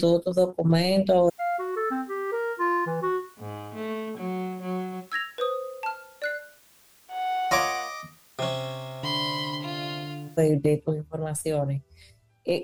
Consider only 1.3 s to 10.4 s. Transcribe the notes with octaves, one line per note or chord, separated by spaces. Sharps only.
F5
F#4
A4
C4
G4
A#4
F4
E3
F#4
G#2
A3
F#3
F#3
E6 G#6 A#6 F7
B4 C5 D#6
A5 F6
D5 F#6 C7
F#5
A#3 F4 C#5 D#5 D6
C3 C#4
D3 B5 C6
F4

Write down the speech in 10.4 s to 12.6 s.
de, de tus informaciones. Eh,